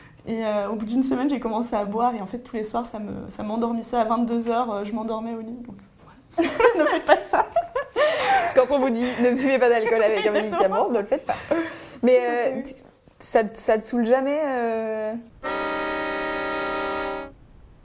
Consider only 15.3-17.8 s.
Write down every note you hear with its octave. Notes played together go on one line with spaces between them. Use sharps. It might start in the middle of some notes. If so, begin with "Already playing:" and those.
G3 C#4 D#4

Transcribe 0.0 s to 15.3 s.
Et euh, au bout d'une semaine, j'ai commencé à boire et en fait tous les soirs, ça me ça m'endormissait à 22 h Je m'endormais au lit. Donc voilà. ne faites pas ça. Quand on vous dit ne buvez pas d'alcool avec un médicament, ne le faites pas. Mais euh, ça, ça te saoule jamais euh,